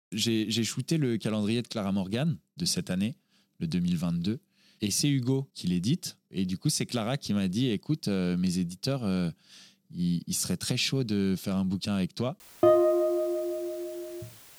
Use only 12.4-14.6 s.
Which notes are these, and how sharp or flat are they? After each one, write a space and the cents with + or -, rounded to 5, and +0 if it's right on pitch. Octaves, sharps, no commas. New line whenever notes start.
F4 +0 D#5 +0